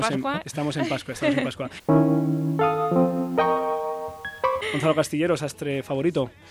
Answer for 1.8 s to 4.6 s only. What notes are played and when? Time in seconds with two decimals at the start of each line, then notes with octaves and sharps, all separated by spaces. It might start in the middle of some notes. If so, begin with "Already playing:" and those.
1.89 D#3 C#4 E4
2.59 A4 F5 D#6
2.91 F3 C4
3.38 A#4 D#5 G5 A#5 C#6
4.25 G#6
4.44 C5 B5 C#6 D6